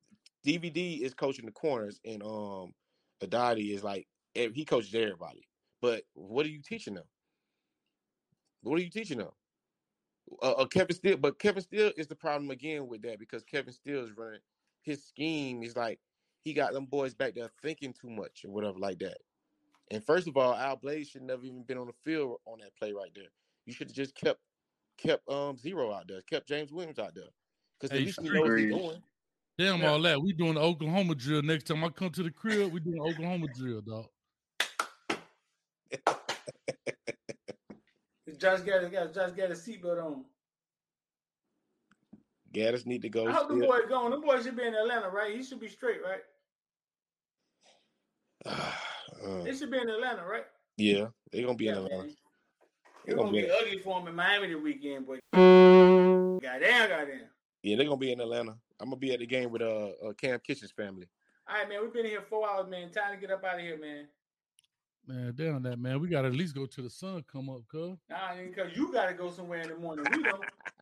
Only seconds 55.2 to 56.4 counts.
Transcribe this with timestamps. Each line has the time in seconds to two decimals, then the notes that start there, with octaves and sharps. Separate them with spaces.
55.35 F#3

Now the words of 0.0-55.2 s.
DVD is coaching the corners, and um Adadi is like eh, he coaches everybody. But what are you teaching them? What are you teaching them? Uh, uh, Kevin Steele, but Kevin Steele is the problem again with that because Kevin Steele is running his scheme is like he got them boys back there thinking too much or whatever like that. And first of all, Al Blades should never even been on the field on that play right there. You should have just kept kept um zero out there, kept James Williams out there. Because at Hey, least he knows what he's doing. Damn Yeah. all that. We doing the Oklahoma drill next time I come to the crib. We doing Oklahoma drill, dog. Josh got got Josh a seatbelt on. Gattis need to go. I hope the boy's going. The boy should be in Atlanta, right? He should be straight, right? Uh, They should be in Atlanta, right? yeah, they're gonna be in Atlanta. man. It's gonna gonna be get ugly for him in Miami the weekend, boy.